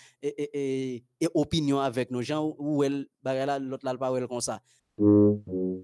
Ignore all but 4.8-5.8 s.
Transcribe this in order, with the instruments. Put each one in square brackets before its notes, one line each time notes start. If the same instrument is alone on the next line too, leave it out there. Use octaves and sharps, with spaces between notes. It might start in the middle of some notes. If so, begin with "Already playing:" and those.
[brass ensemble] G#2
F#2